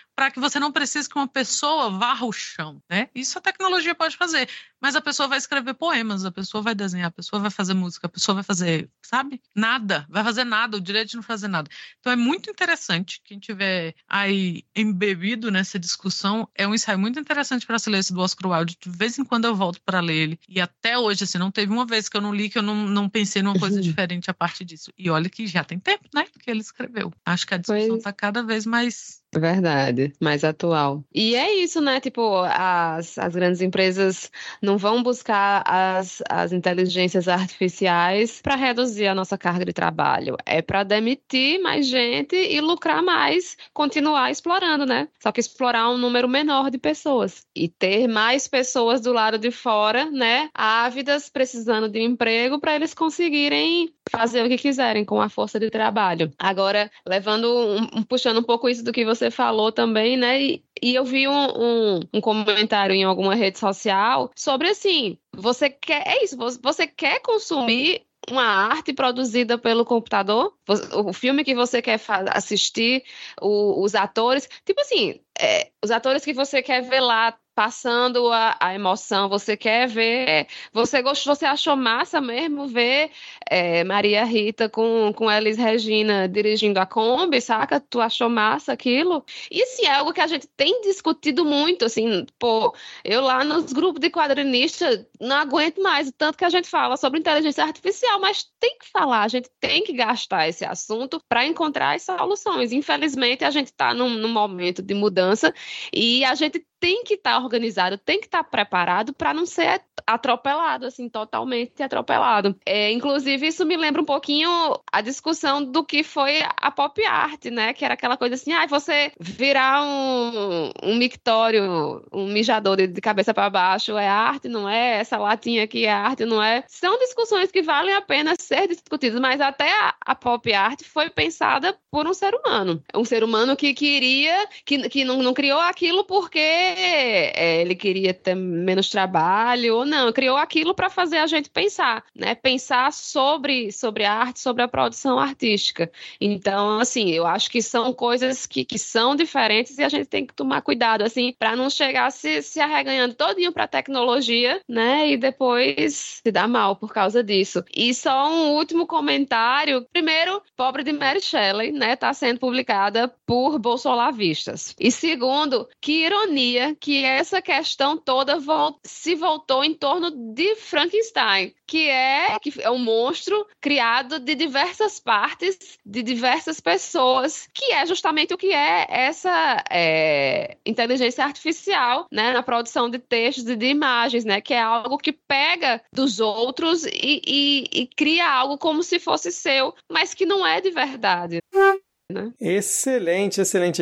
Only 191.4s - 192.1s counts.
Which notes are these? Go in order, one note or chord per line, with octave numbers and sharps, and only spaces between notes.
G4